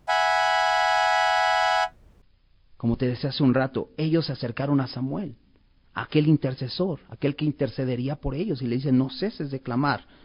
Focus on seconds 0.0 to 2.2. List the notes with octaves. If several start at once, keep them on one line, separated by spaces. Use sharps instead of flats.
E5 F#5 G#5 B5